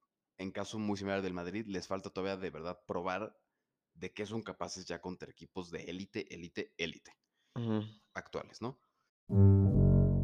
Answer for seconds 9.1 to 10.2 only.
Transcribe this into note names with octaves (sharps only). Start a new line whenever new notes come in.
G2
F#1